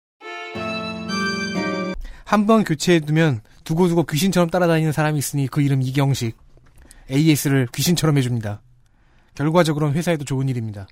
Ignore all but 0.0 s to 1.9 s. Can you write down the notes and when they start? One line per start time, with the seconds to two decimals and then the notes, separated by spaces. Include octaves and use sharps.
0.21 F4 A4
0.55 F2 A2 E5 E6
1.09 G3 D6 G6
1.55 F3 F#3 D#4 G4 D6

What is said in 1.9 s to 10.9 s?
한번 교체해두면 두고두고 귀신처럼 따라다니는 사람이 있으니 그 이름 이경식. AS를 귀신처럼 해줍니다. 결과적으로는 회사에도 좋은 일입니다.